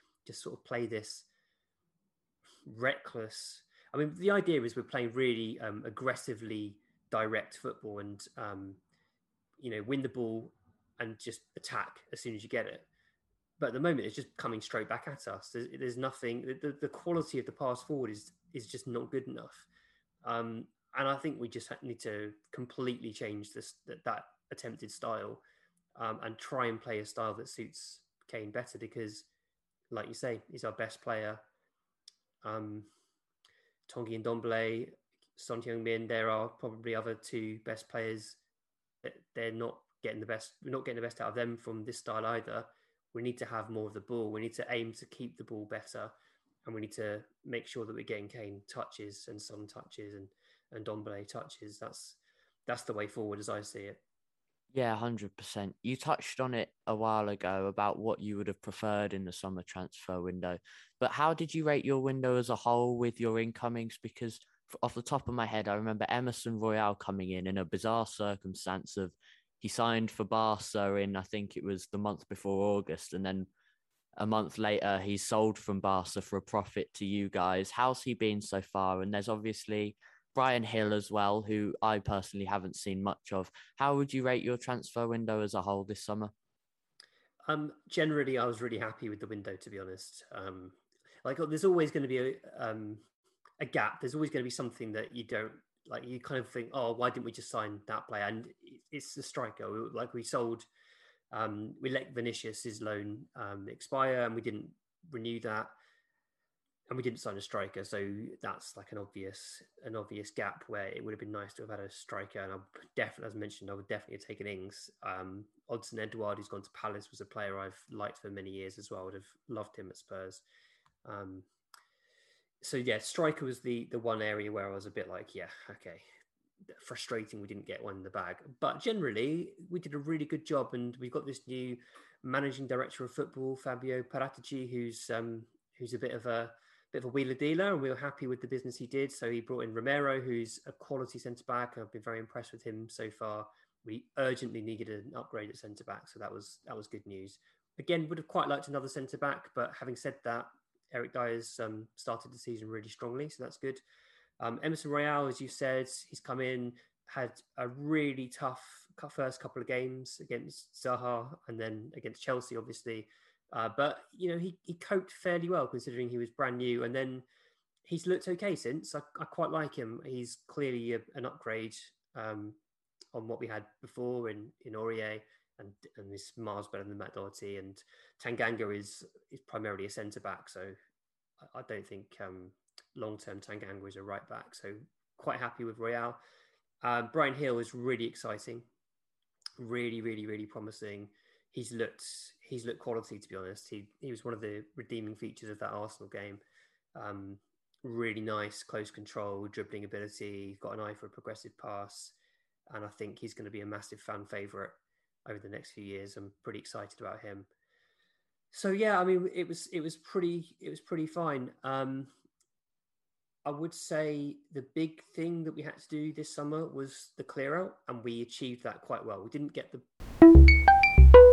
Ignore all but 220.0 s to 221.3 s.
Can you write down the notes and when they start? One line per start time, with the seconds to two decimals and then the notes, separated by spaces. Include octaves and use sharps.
220.22 E4
220.35 C#2
220.48 C#7
220.68 G5
220.83 D7
220.98 C2
221.14 B4